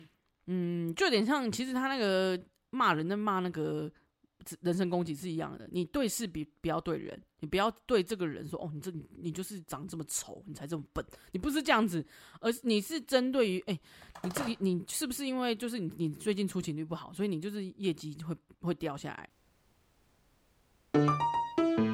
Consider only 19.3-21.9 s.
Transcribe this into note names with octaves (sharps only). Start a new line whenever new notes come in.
D3
D6
A#5
A#5
E4
A2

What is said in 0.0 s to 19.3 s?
嗯，就有点像，其实他那个骂人的骂那个人身攻击是一样的。你对事比不要对人，你不要对这个人说哦，你这你就是长这么丑，你才这么笨，你不是这样子，而是你是针对于哎，你自己你是不是因为就是你你最近出勤率不好，所以你就是业绩会会掉下来？